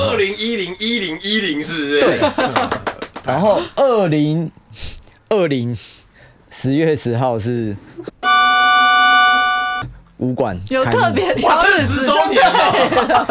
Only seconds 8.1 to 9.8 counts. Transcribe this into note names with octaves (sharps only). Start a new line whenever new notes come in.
F#5 D6